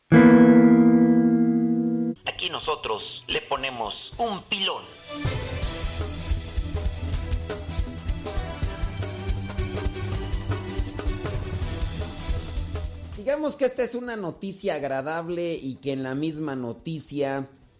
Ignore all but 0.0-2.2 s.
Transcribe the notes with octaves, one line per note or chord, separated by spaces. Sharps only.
E3 A#3 B3